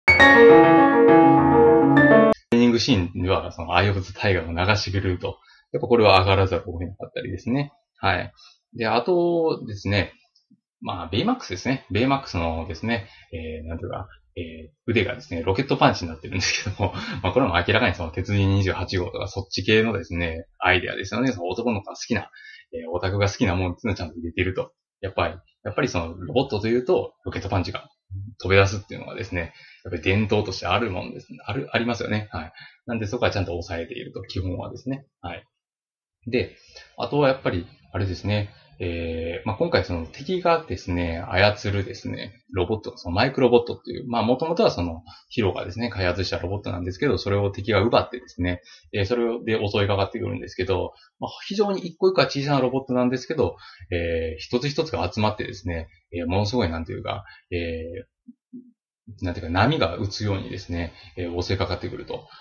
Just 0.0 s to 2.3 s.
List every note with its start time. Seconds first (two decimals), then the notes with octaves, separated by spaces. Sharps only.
0.08 C#7
0.20 C#4 A#6
0.34 A#3
0.49 E3
0.63 E3
0.78 C#4
0.93 A#3
1.08 E3
1.23 C#3
1.37 E2
1.52 A#3
1.66 E3
1.82 C#3
1.96 D4 A6
2.11 A3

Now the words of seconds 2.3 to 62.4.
トレーニングシーンでは、その、アイオブザタイガーを流してくれると、やっぱこれは上がらざるを得なかったりですね。はい。で、あとですね、まあ、ベイマックスですね。ベイマックスのですね、えー、なんていうか、えー、腕がですね、ロケットパンチになってるんですけども、まあ、これも明らかにその鉄人28号とかそっち系のですね、アイデアですよね。その男の子が好きな、えー、オタクが好きなもんっていうのはちゃんと入れてると。やっぱり、やっぱりそのロボットというと、ロケットパンチが飛び出すっていうのはですね、やっぱり伝統としてあるもんですね。ある、ありますよね。はい。なんでそこはちゃんと抑えていると、基本はですね。はい。で、あとはやっぱり、あれですね、えー、まあ、今回その敵がですね、操るですね、ロボット、そのマイクロボットっていう、まあ、もともとはそのヒロがですね、開発したロボットなんですけど、それを敵が奪ってですね、えー、それで襲いかかってくるんですけど、まあ、非常に一個一個は小さなロボットなんですけど、えー、一つ一つが集まってですね、えー、ものすごいなんていうか、えー、なんていうか波が打つようにですね、えー、襲いかかってくると。